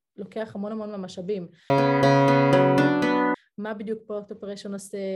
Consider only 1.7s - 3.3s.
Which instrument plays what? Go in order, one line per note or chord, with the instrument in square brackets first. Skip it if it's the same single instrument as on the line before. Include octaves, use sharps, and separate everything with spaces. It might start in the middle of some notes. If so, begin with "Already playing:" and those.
Already playing: [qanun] C#3
B3
C#3
B3
F#3
D4
B3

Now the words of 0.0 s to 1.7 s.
לוקח המון המון מהמשאבים.